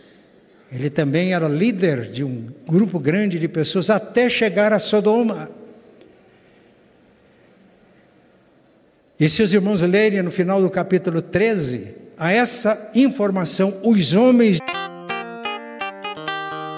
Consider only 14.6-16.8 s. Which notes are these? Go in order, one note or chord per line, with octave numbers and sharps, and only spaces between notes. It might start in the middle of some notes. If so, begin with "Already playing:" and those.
Already playing: C4
F4
F3 G4
A#3 G4
D4 G#4
G3 G4
G#4
D#3
G4
D#3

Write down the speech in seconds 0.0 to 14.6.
Ele também era líder de um grupo grande de pessoas até chegar a Sodoma. E se os irmãos lerem no final do capítulo 13, a essa informação, os homens